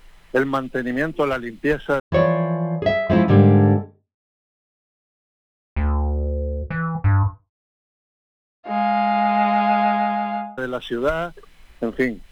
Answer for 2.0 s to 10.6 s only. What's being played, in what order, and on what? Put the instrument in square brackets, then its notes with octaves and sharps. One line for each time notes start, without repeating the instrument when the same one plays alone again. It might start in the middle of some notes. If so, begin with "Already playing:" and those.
[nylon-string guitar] E3 F3 C#5 D5
G#4 E5
F3 G#3 C#4 E4
G#2 D3 G3 G#3 A#3
[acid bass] D2
E3
G2
[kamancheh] G#3 F5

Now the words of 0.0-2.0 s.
el mantenimiento, la limpieza